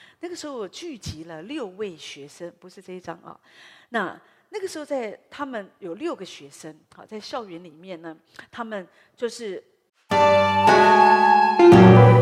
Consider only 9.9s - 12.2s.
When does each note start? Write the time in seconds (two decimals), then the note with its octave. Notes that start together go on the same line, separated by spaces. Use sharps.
10.11 G2 D5 A5
10.67 G#3 A3 F#4 G#5
11.59 F4
11.72 F#2 A#2 F#3 C#4 D4 G4
11.97 B4 G5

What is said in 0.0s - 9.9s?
那个时候我聚集了六位学生，不是这一张啊，那。那个时候，在他们有六个学生，好，在校园里面呢，他们就是